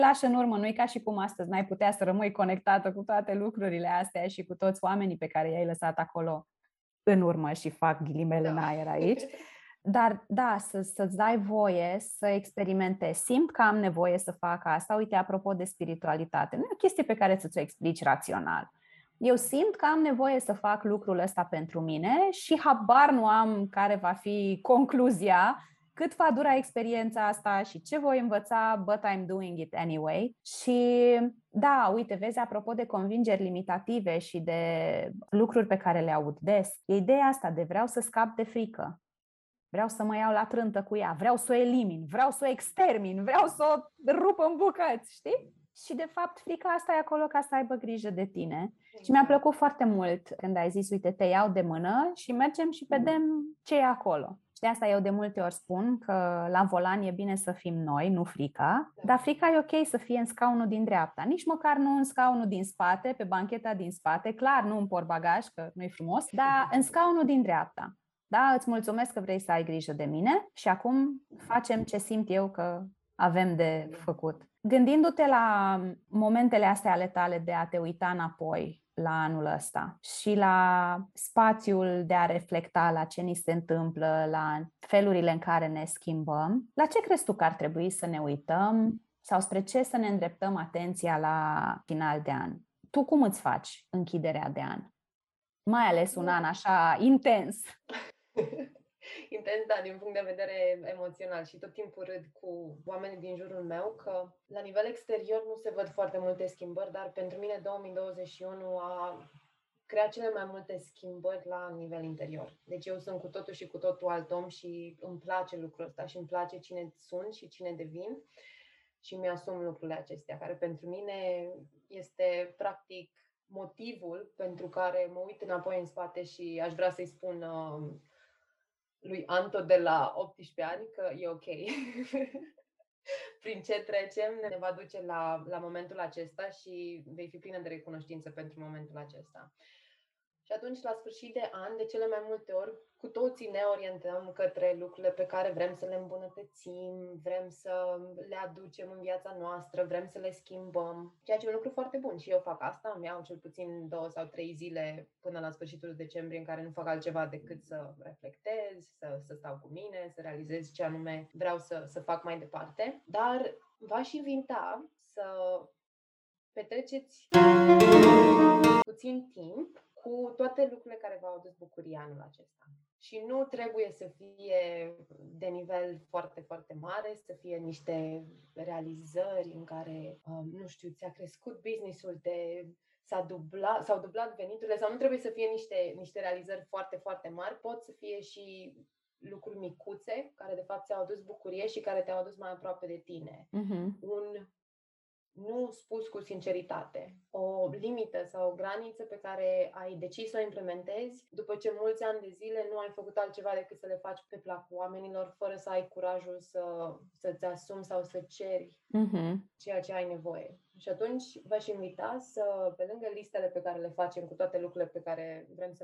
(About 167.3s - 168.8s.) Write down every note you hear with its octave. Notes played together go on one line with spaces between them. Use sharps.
F#3 F4
F4
A3
F4
A3 D#4
A#3 D#4
D#4
A#3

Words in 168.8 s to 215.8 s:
puțin timp cu toate lucrurile care v-au adus bucuria anul acesta. și nu trebuie să fie de nivel foarte, foarte mare, să fie niște realizări în care, um, nu știu, ți-a crescut businessul, de s-a dublat, s-au dublat veniturile sau nu trebuie să fie niște, niște realizări foarte, foarte mari, pot să fie și lucruri micuțe care de fapt ți-au adus bucurie și care te-au adus mai aproape de tine. Uh-huh. Un nu spus cu sinceritate, o limită sau o graniță pe care ai decis să o implementezi după ce mulți ani de zile nu ai făcut altceva decât să le faci pe placul oamenilor fără să ai curajul să, să-ți asumi sau să ceri uh-huh. ceea ce ai nevoie. Și atunci v-aș invita să, pe lângă listele pe care le facem cu toate lucrurile pe care vrem să